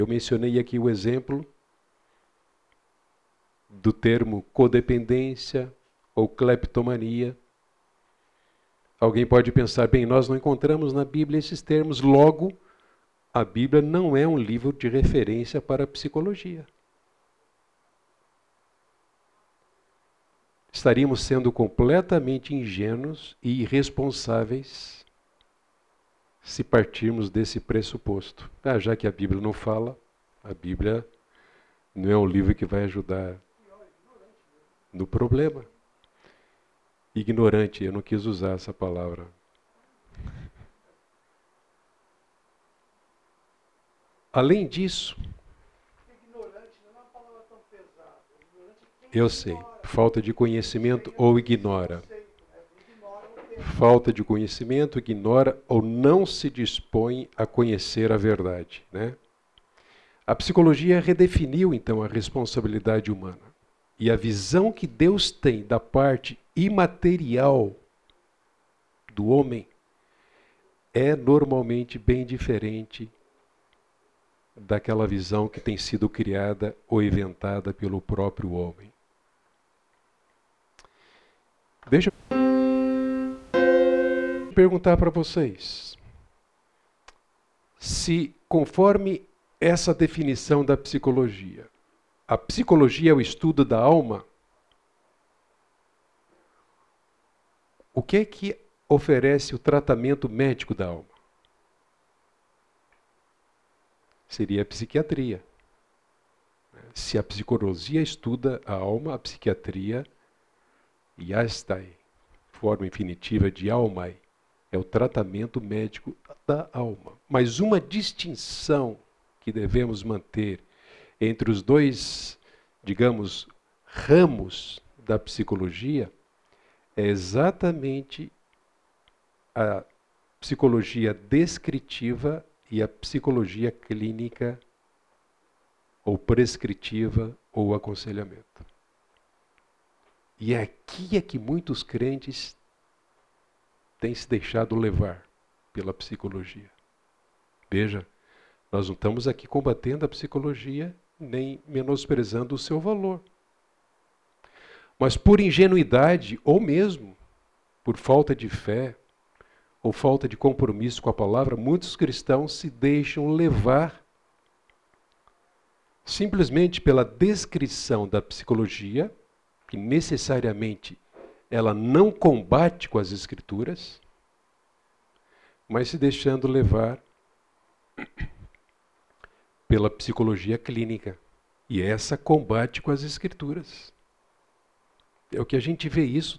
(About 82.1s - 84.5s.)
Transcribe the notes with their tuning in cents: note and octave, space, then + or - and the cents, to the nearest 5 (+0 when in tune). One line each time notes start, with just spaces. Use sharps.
C4 +0 G4 +0
C4 +25 F4 +15 C5 -30